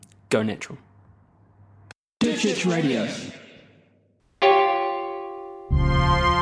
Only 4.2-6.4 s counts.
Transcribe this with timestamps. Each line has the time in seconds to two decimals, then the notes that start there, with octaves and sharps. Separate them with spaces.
4.42 F4 G4 C#5
5.70 D#1 C#2 F3 C6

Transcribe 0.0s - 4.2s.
Go natural. Church Radio.